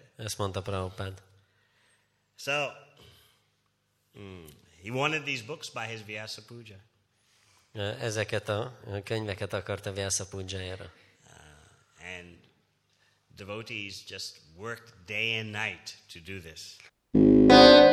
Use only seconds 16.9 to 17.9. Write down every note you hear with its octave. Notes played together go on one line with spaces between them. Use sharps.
G#1
B3 D4 C5